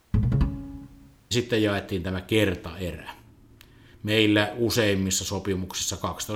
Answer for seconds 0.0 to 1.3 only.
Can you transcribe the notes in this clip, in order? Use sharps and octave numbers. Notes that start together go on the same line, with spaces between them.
G#2
A#2
C#3
C#4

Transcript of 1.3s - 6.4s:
sitten jaettiin tämä kertaerä. Meillä useimmissa sopimuksissa